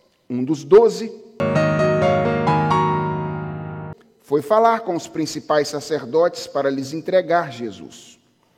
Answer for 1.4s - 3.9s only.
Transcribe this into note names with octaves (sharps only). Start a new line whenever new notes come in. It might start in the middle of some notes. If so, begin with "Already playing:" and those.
Already playing: G#2 D#3 F#3 A#3 C#5
D#3 D#5
F#3 D#5
G#2 C#5 F5
A#3
D#3 G#5 B5
F#3 A#5 C#6